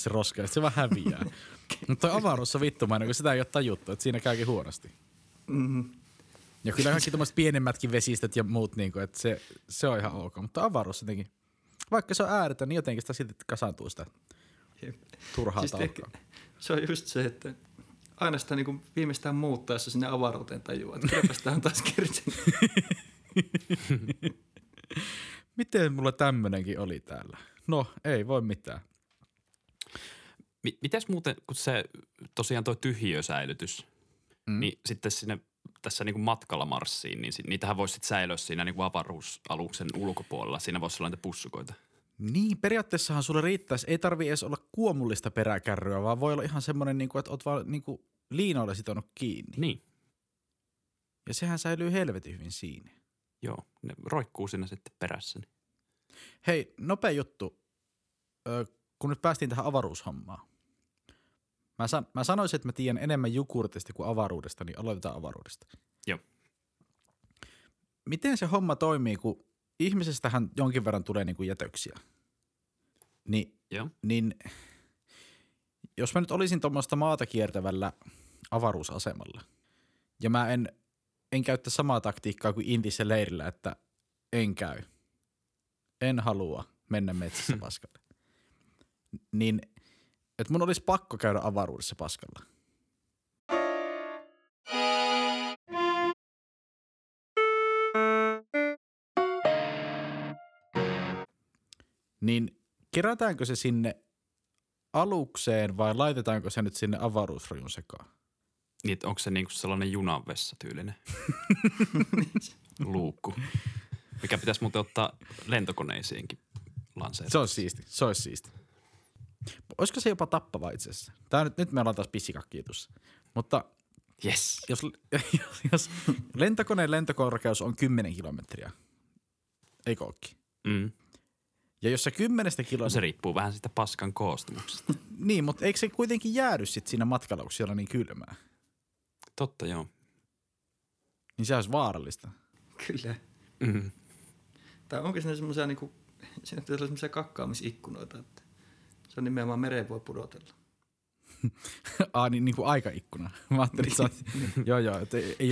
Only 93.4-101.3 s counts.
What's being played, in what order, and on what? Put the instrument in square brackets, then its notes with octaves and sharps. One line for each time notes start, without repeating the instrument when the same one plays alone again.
[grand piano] D4 E4 F4 C#5 D#5
[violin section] B3 G#4 D#5 F6 F#6 D7
[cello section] F4
[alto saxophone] A4
A3
D4
[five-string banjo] F#4 [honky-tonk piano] F5
[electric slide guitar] D3 A3 D#4 [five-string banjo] D#5
[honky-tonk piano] C#2 F#3 A#4 [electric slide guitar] F#2 F3 C#4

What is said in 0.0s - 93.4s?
se roska sit se vaan häviää. Mutta toi avaruus on vittumainen, kun sitä ei ole tajuttu, että siinä käykin huonosti. Mm-hmm. Ja kyllä kaikki tämmöiset pienemmätkin vesistöt ja muut, niinku, että se, se on ihan ok. Mutta avaruus jotenkin, vaikka se on ääretön, niin jotenkin sitä silti kasaantuu sitä turhaa Siis ehkä, se on just se, että aina sitä niin viimeistään muuttaessa sinne avaruuteen tajuaa, että kylläpäs tää on taas kertsinyt. Miten mulla tämmönenkin oli täällä? No, ei voi mitään. Mi- mitäs muuten, kun se tosiaan tuo tyhjiösäilytys, mm. niin sitten sinne tässä niin kuin matkalla Marsiin, niin niitähän voisi sitten säilyä siinä niin kuin avaruusaluksen ulkopuolella. Siinä voisi olla niitä pussukoita. Niin, periaatteessahan sulle riittäisi, ei tarvi edes olla kuomullista peräkärryä, vaan voi olla ihan semmoinen, niin kuin, että oot vaan niin kuin liinoille sitonut kiinni. Niin, Ja sehän säilyy helvetin hyvin siinä. joo. Ne roikkuu siinä sitten perässä. Niin. Hei, nopea juttu. Ö, kun nyt päästiin tähän avaruushommaan. Mä, san- mä sanoisin, että mä tiedän enemmän jukurtista kuin avaruudesta, niin aloitetaan avaruudesta. Joo. Miten se homma toimii, kun ihmisestähän jonkin verran tulee niin kuin jätöksiä? Niin Joo. niin jos mä nyt olisin tuommoista maata kiertävällä avaruusasemalla, ja mä en, en käyttäisi samaa taktiikkaa kuin Intissä leirillä, että en käy, en halua mennä metsässä paskalle, niin että mun olisi pakko käydä avaruudessa paskalla,